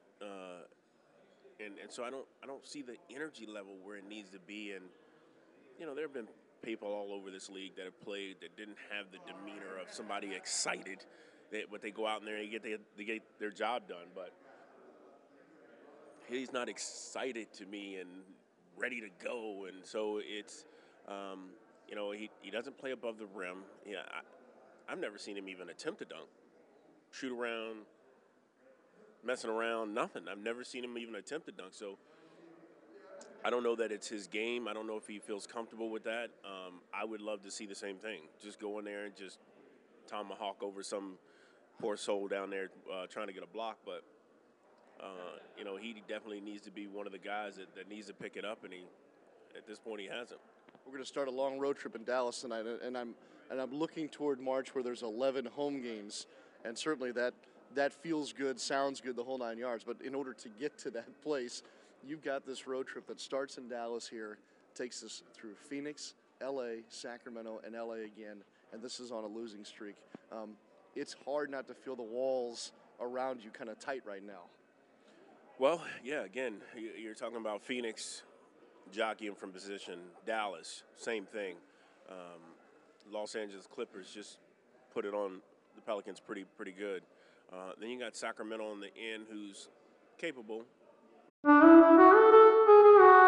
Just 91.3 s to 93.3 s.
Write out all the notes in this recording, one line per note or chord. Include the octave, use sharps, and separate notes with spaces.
D4
E4
E4
F#4
A4
A4
G#4
G#4
F#4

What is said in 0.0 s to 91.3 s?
uh, and and so I don't I don't see the energy level where it needs to be. And you know, there have been people all over this league that have played that didn't have the demeanor of somebody excited that but they go out in there and get they, they get their job done. But he's not excited to me and ready to go. And so it's um, you know he, he doesn't play above the rim. Yeah, I, I've never seen him even attempt a dunk, shoot around messing around, nothing. I've never seen him even attempt a dunk. So I don't know that it's his game. I don't know if he feels comfortable with that. Um, I would love to see the same thing. Just go in there and just tomahawk over some poor soul down there uh, trying to get a block. But uh, you know, he definitely needs to be one of the guys that, that needs to pick it up, and he at this point he hasn't. We're going to start a long road trip in Dallas tonight, and I'm and I'm looking toward March where there's 11 home games, and certainly that that feels good, sounds good, the whole nine yards. But in order to get to that place, you've got this road trip that starts in Dallas here, takes us through Phoenix, LA, Sacramento, and LA again, and this is on a losing streak. Um, it's hard not to feel the walls around you kind of tight right now. Well, yeah, again, you're talking about Phoenix jockeying from position, Dallas, same thing. Um, Los Angeles Clippers just put it on the Pelicans pretty pretty good. Uh, then you got Sacramento on the end, who's capable,